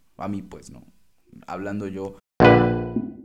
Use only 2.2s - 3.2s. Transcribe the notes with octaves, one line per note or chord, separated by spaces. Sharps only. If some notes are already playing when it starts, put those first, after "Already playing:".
A#1 D3 B4